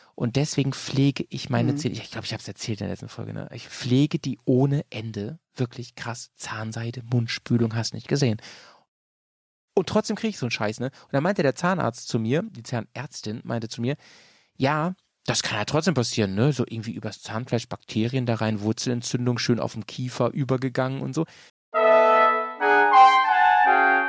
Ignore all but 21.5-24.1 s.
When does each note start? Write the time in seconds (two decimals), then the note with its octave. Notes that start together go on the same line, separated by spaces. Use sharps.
21.74 B3 A4 D#5 E5
22.60 D4 G#4 F#5 G#5 A#5
22.92 G5 C6
23.25 F#5 G#5 A5
23.65 C#4 F#4 G#4 F5 G5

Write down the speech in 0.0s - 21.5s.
Und deswegen pflege ich meine Mhm. Zähne. Ich glaube, ich habe es erzählt in der letzten Folge, ne? Ich pflege die ohne Ende, wirklich krass. Zahnseide, Mundspülung, hast nicht gesehen. Und trotzdem kriege ich so einen Scheiß, ne? Und dann meinte der Zahnarzt zu mir, die Zahnärztin meinte zu mir, ja, das kann ja trotzdem passieren, ne? So irgendwie übers Zahnfleisch Bakterien da rein, Wurzelentzündung schön auf dem Kiefer übergegangen und so.